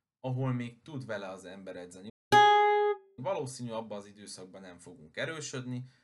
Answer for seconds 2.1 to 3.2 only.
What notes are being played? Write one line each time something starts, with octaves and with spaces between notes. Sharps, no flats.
G#4